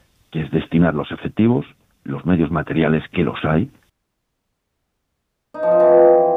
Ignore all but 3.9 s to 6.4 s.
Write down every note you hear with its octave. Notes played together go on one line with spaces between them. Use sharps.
D#4
F3
C4
E3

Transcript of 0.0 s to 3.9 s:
que es destinar los efectivos, los medios materiales que los hay,